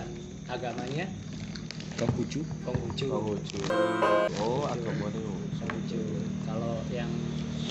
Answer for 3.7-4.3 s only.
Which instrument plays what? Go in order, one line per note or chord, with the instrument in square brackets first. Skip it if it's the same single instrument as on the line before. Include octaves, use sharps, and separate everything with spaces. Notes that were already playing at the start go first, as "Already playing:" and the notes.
Already playing: [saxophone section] A2 F3 [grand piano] C5
[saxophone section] G#3 [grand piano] C5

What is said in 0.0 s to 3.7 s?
dan agamanya Konghucu Konghucu Konghucu.